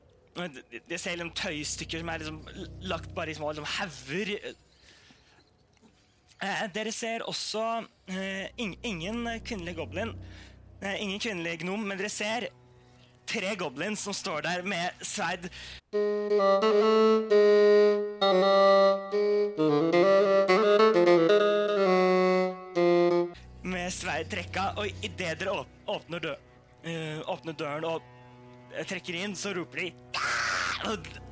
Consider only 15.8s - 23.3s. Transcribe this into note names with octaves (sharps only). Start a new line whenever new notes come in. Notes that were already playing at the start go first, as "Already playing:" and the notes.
G#3
G#3
G3
A3
G#3
A3
G#3
G3
F#3
G3
G#3
D#3
D3
E3
F3
G3
G#3
G3
F#3
A3
G#3
A3
F3
F3
E3
G#3
G#3
G#3
G3
F#3
F3
F3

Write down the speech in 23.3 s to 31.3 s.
med sverd trekka, og idet dere åpner, dø, eh, åpner døren og trekker inn, så roper de «Ah!» og